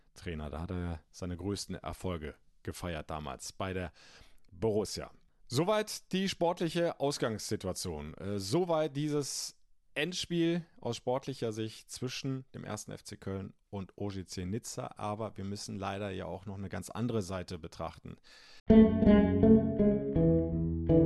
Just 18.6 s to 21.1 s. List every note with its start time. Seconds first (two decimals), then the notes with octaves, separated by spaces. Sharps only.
18.70 F#2 A3
19.02 A3
19.06 F#2 G#3
19.43 C#3 A3
19.79 C#3 G#3
20.16 E2 E3
20.52 E2
20.89 D3 E3